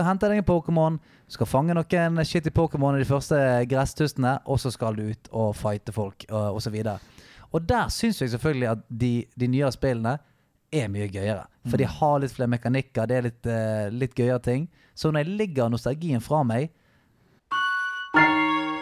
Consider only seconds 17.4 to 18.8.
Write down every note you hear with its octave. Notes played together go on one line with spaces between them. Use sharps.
C#6 F#6
D#3 C#5 A#5 F6 A6 C7